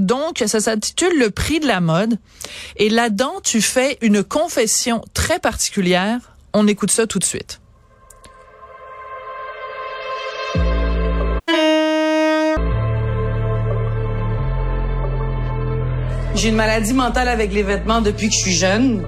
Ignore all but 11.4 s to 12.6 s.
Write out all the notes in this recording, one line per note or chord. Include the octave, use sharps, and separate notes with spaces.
E4
D#4